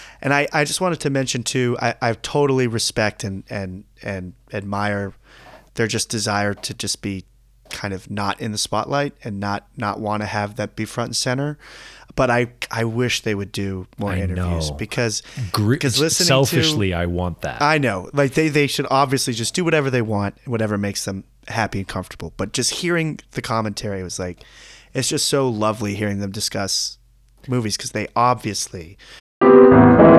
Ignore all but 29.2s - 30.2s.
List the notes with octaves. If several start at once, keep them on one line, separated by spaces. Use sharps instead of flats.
B3 C4 G4
A1 E2
D#3 E3 G#3 A#3 C4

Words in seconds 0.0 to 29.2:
and I, I just wanted to mention too, I, I totally respect and and and admire their just desire to just be kind of not in the spotlight and not not want to have that be front and center. But I I wish they would do more I interviews know. because because listening selfishly to, i want that I know. Like they, they should obviously just do whatever they want, whatever makes them happy and comfortable. But just hearing the commentary was like, it's just so lovely hearing them discuss movies because they obviously